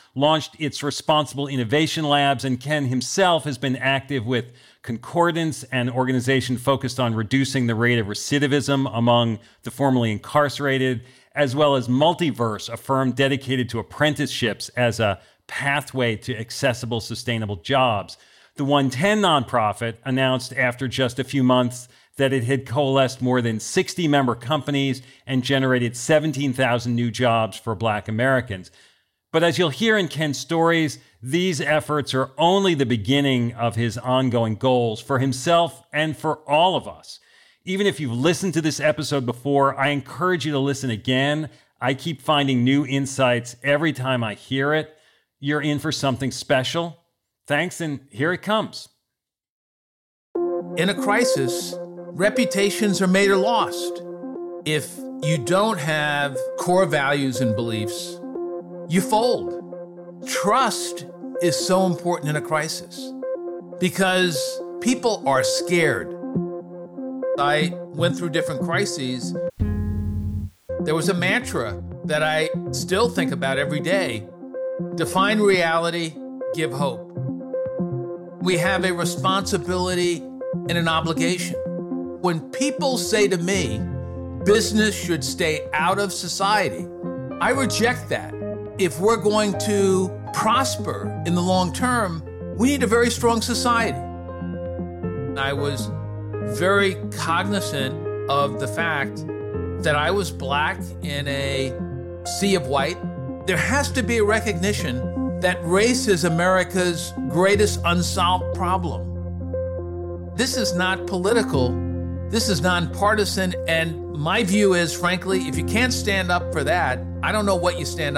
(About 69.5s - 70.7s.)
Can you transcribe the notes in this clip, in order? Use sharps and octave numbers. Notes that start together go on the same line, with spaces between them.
G1 F2 G#3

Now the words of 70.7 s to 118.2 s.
There was a mantra that I still think about every day define reality, give hope. We have a responsibility and an obligation when people say to me, business should stay out of society, I reject that. If we're going to prosper in the long term, we need a very strong society. I was very cognizant of the fact that I was black in a sea of white. There has to be a recognition that race is America's greatest unsolved problem. This is not political this is nonpartisan, and my view is, frankly, if you can't stand up for that, I don't know what you stand